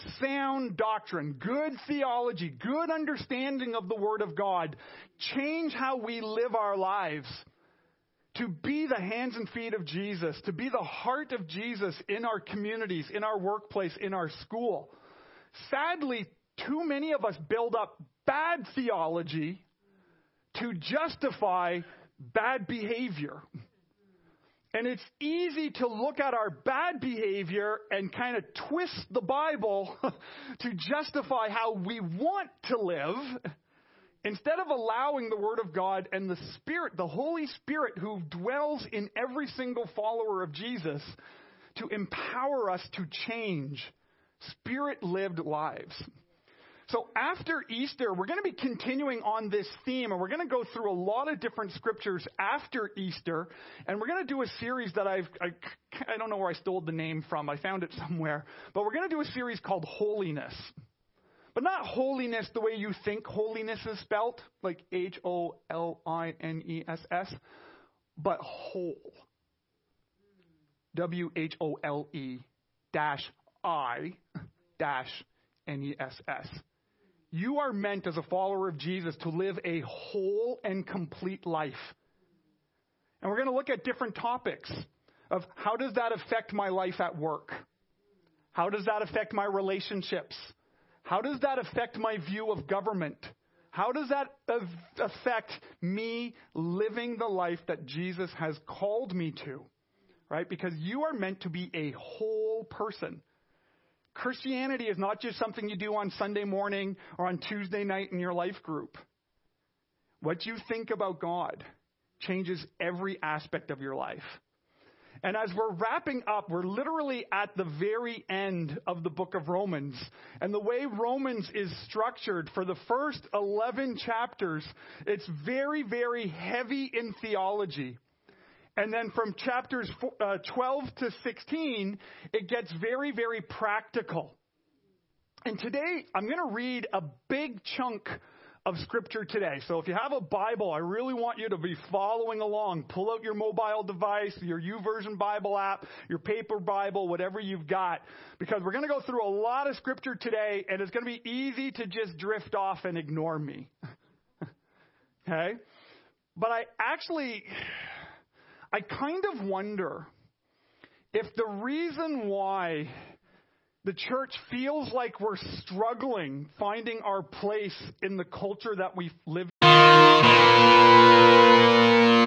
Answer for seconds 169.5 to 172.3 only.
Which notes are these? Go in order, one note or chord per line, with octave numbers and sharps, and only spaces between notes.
D#3 F4
A#2 B4